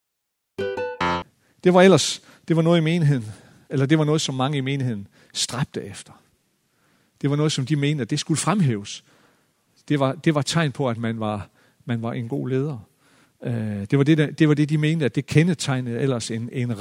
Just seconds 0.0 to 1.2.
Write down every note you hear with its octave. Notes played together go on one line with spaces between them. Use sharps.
G4 B4
B4 A5
F2 C#3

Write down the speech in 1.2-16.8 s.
det var ellers, det var noget i menigheden, eller det var noget, som mange i menigheden stræbte efter. Det var noget, som de mente, at det skulle fremhæves. Det var, det var tegn på, at man var, man var en god leder. Øh, det, var det, det var det, de mente, at det kendetegnede ellers en, en